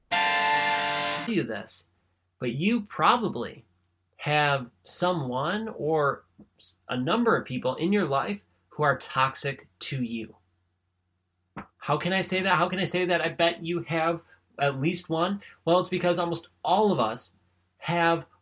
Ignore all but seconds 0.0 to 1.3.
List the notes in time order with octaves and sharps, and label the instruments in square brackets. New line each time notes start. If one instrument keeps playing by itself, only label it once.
[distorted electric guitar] D3 G3 [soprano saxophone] F5 [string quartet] A5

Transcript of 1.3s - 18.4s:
you this, but you probably have someone or a number of people in your life who are toxic to you. How can I say that? How can I say that? I bet you have at least one. Well, it's because almost all of us have